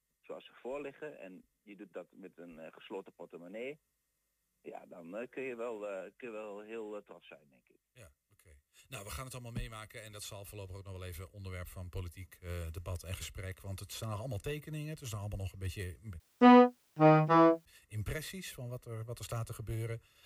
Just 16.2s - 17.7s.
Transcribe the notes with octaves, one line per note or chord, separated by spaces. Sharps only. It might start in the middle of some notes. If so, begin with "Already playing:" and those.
B3
D#3
E3